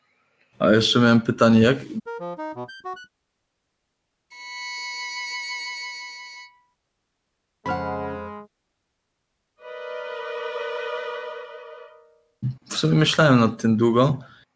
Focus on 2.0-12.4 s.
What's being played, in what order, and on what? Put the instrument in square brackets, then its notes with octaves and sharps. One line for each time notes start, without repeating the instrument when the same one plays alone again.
[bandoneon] A#4
F3
D#4
B2
G6
F#4
F#6
[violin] B5 C#7
[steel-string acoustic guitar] F2 C5 [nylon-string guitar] C#3 F#5 [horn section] G#3 [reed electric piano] B5 F6
[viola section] A#4 B4 D5 D#5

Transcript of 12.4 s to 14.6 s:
w sumie myślałem nad tym długo.